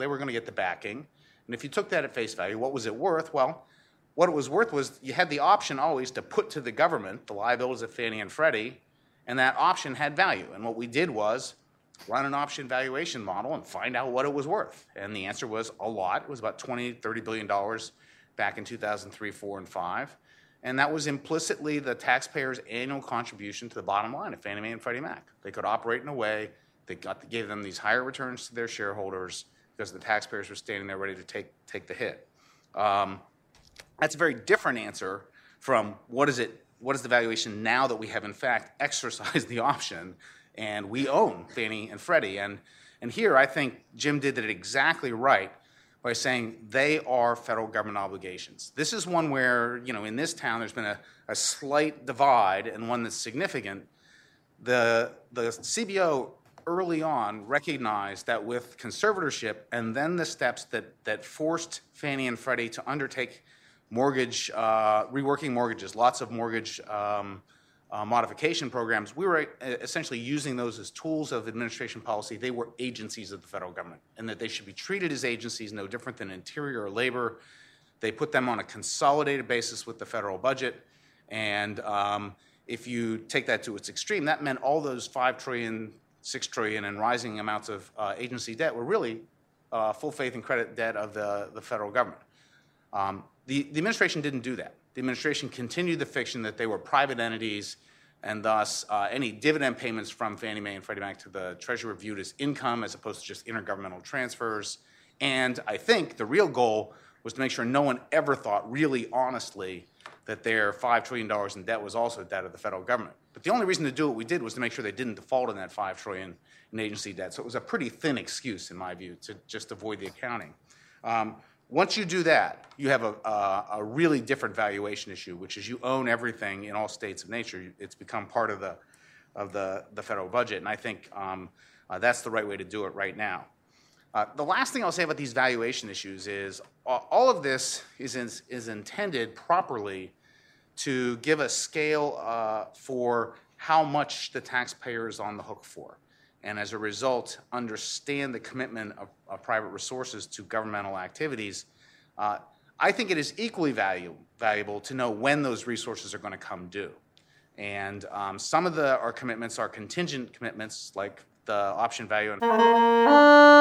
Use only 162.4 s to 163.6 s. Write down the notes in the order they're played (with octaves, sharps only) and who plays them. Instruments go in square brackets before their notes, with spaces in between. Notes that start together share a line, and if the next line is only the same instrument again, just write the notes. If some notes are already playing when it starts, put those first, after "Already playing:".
[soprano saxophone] A#3
A3
A#3
A#3
D4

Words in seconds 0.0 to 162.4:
They were going to get the backing. And if you took that at face value, what was it worth? Well, what it was worth was you had the option always to put to the government the liabilities of Fannie and Freddie, and that option had value. And what we did was run an option valuation model and find out what it was worth. And the answer was a lot. It was about 20, 30 billion dollars back in 2003, 4, and 5. And that was implicitly the taxpayers' annual contribution to the bottom line of Fannie Mae and Freddie Mac. They could operate in a way that got, gave them these higher returns to their shareholders because the taxpayers were standing there ready to take, take the hit. Um, that's a very different answer from what is it, what is the valuation now that we have in fact exercised the option and we own Fannie and Freddie. And, and here I think Jim did it exactly right by saying they are federal government obligations. This is one where, you know, in this town there's been a, a slight divide and one that's significant. The, the CBO early on recognized that with conservatorship and then the steps that, that forced Fannie and Freddie to undertake mortgage, uh, reworking mortgages, lots of mortgage um, uh, modification programs. We were uh, essentially using those as tools of administration policy. They were agencies of the federal government, and that they should be treated as agencies, no different than Interior or Labor. They put them on a consolidated basis with the federal budget, and um, if you take that to its extreme, that meant all those five trillion, six trillion, and rising amounts of uh, agency debt were really uh, full faith and credit debt of the, the federal government. Um, the, the administration didn't do that. The administration continued the fiction that they were private entities, and thus uh, any dividend payments from Fannie Mae and Freddie Mac to the Treasury were viewed as income as opposed to just intergovernmental transfers. And I think the real goal was to make sure no one ever thought really honestly that their $5 trillion in debt was also debt of the federal government. But the only reason to do what we did was to make sure they didn't default on that 5 trillion in agency debt. So it was a pretty thin excuse, in my view, to just avoid the accounting. Um, once you do that, you have a, a, a, really different valuation issue, which is you own everything in all states of nature. It's become part of the, of the, the federal budget, and I think um, uh, that's the right way to do it right now. Uh, the last thing I'll say about these valuation issues is all of this is, in, is intended properly to give a scale uh, for how much the taxpayer is on the hook for and as a result, understand the commitment of, of private resources to governmental activities, uh, I think it is equally value, valuable to know when those resources are going to come due. And um, some of the, our commitments are contingent commitments, like the option value on